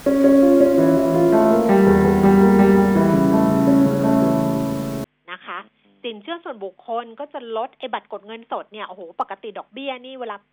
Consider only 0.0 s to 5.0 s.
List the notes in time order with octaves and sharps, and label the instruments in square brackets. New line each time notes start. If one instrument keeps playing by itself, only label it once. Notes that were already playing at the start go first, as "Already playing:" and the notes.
[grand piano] C#4
C#4
F4
C#4
E3
E3
F4
A3
A#3
G3
E2
E2
G3
A#3
G3
G3
E3
C#3
A3
C#3
C#4
C#3
A3
E3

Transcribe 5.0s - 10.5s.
นะคะอืมสินเชื่อส่วนบุคคลก็จะลดไอ้บัตรกดเงินสดเนี่ยโอ้โหปกติดอกเบี้ยนี่เวลา